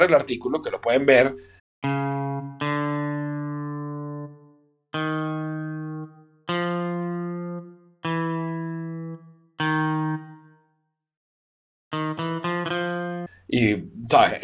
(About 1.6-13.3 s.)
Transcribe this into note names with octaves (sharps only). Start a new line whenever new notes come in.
C#3
D3
D#3
F3
E3
D#3
D#3
E3
F3
E3
F3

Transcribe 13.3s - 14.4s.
Y, ¿sabes?